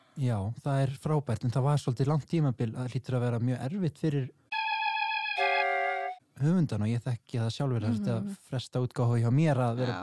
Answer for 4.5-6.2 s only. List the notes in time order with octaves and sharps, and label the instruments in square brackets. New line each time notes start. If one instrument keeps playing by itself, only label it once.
[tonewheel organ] G#5 [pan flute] A5
[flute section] G4 C#5 F5 [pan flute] F#5